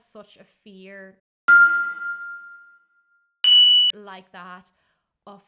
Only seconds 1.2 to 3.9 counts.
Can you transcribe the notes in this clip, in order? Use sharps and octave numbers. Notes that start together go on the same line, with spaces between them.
F6
F#7